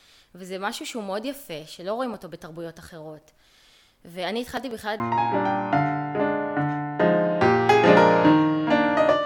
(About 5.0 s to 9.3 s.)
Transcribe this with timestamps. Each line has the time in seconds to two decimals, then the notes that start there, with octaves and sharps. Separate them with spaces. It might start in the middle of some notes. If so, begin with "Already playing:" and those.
Already playing: A#2 C6
5.12 A#5
5.18 G#5
5.32 G3 D4
5.45 G5
5.73 D3 F5
6.15 G#3 D4
6.57 D3
6.99 F3 G#3 D#4
7.41 A#2 G4
7.69 G#4
7.84 F3 G#3 D4
7.97 A#4
8.25 D#3
8.67 A#3 D4
8.97 D#5
9.09 D5